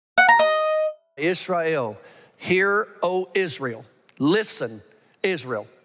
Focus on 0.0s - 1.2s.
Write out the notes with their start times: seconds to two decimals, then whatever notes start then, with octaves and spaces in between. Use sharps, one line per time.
0.18 F#5
0.28 A#5
0.39 D#5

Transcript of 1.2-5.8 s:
Israel. Hear, O Israel. Listen, Israel.